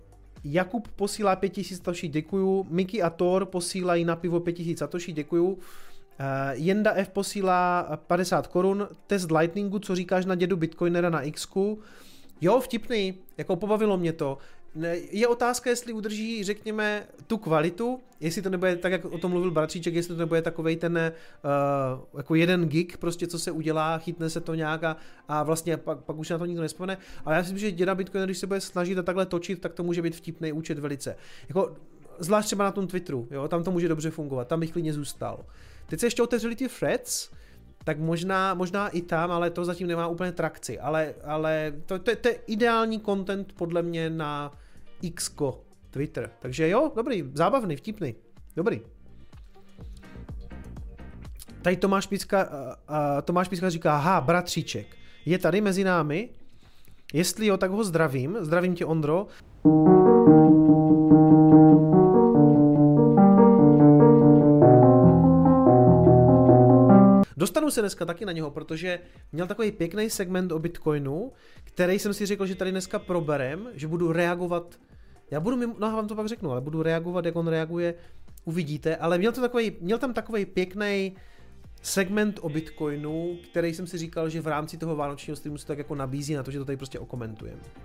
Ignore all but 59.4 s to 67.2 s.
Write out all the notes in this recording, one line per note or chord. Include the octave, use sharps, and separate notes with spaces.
D#3
F#3
A#3
D#3
D#3
D#3
D#3
D#3
D#3
D#3
D#3
F#3
A#3
D3
D3
D3
A#3
G3
A#3
D3
D3
A#3
D3
D3
B2
C4
E2
C4
C4
B2
E2
B2
C4
B2
C4
G3